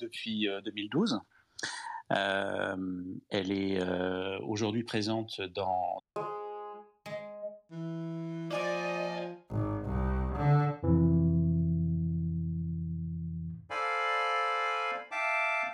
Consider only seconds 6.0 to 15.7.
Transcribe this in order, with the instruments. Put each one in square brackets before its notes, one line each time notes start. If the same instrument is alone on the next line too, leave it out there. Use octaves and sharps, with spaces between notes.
[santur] G#3
[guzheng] G#3
[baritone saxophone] E3
[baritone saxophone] F3 [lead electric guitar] A#3 G#5 [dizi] D5 [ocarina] D#5
[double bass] G#1
C2
D3
[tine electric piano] F2 C3 E3
[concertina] A4 C5 D5 F5 G#5 B5
E5 F5 G5 A5 D6